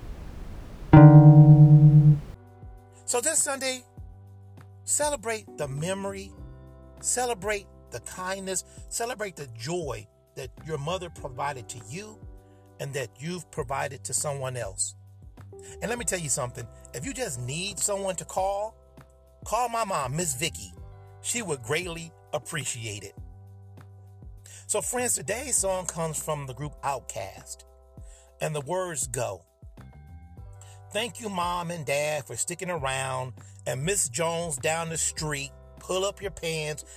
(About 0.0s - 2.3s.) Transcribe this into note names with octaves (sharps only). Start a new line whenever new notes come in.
D3 D#3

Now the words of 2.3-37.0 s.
So this Sunday, celebrate the memory, celebrate the kindness, celebrate the joy that your mother provided to you and that you've provided to someone else. And let me tell you something if you just need someone to call, Call my mom, Miss Vicky. She would greatly appreciate it. So, friends, today's song comes from the group OutKast, and the words go Thank you, mom and dad, for sticking around, and Miss Jones down the street, pull up your pants